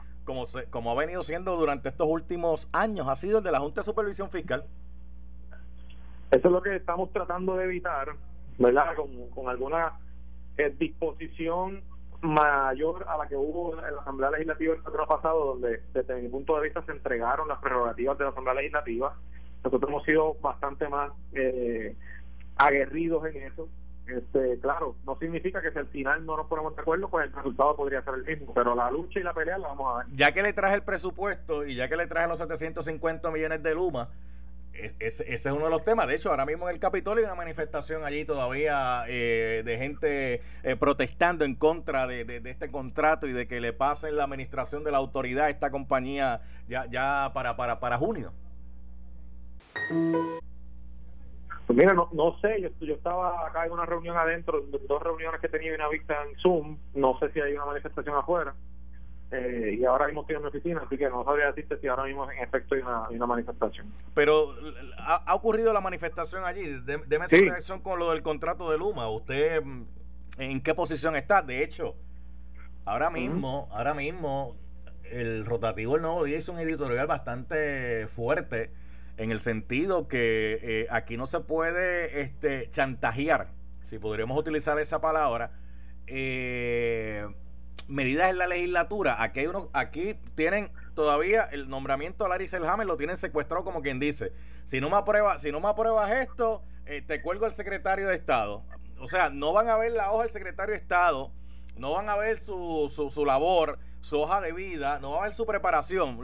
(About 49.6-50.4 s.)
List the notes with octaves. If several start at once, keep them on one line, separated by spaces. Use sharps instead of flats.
A#6
E3
B4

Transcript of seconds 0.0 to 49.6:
como, se, como ha venido siendo durante estos últimos años, ha sido el de la Junta de Supervisión Fiscal. Eso es lo que estamos tratando de evitar, ¿verdad? Con, alguna eh, disposición mayor a la que hubo en la Asamblea Legislativa el año pasado, donde desde mi punto de vista se entregaron las prerrogativas de la Asamblea Legislativa. Nosotros hemos sido bastante más eh, aguerridos en eso. Este, claro, no significa que si al final no nos ponemos de acuerdo, pues el resultado podría ser el mismo, pero la lucha y la pelea la vamos a ver. Ya que le traje el presupuesto y ya que le traje los 750 millones de Luma, ese es uno de los temas. De hecho, ahora mismo en el Capitolio hay una manifestación allí todavía eh, de gente eh, protestando en contra de, este contrato y de que le pasen la administración de la autoridad a esta compañía ya, ya para, para, para junio.